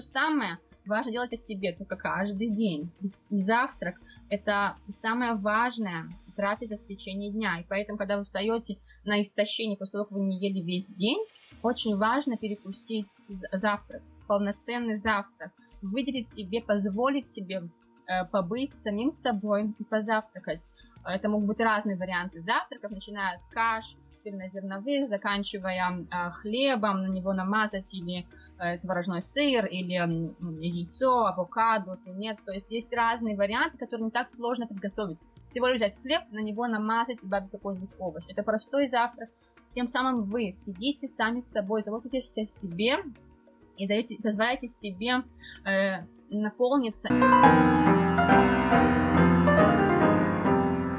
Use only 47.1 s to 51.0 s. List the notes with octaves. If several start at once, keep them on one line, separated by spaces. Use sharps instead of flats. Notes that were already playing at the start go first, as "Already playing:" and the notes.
Already playing: B1 B2 B3
C5
B5
F2 D#3 B3 G#5
F2 C3 G3
F5
C2 C3 G3 B3 G5
F1 D#2 D#3 B3 F5
F2 C3 F3 B3
D5
D#2 D3 G#3 B3 D#5
F5
G4
F4
G#1 G2 F3 G#3 B3 D#4
F2 C3 G3 B3